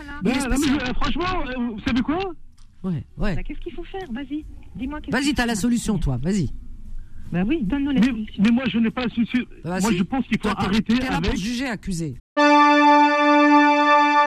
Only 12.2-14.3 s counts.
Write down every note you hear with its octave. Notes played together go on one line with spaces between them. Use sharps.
D4 A5 D6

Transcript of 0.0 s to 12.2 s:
mais spécial. je- franchement, euh, vous savez quoi? Ouais, ouais. Bah, Qu'est-ce qu'il faut faire? Vas-y, dis-moi. qu'est-ce Vas-y, t'as la solution, toi. Vas-y. Bah oui, donne-nous la mais, mais moi, je n'ai pas la solution. Bah, moi, si. je pense qu'il faut Toi, arrêter T'es là avec. pour juger, accuser.